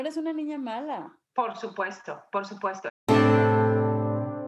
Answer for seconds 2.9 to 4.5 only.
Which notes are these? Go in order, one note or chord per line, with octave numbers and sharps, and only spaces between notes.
A2 C3 C4 D4 A4